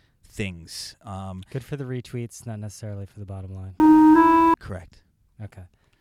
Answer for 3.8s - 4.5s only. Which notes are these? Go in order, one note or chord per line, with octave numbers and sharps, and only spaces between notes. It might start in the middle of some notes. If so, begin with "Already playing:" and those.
Already playing: D#4
E4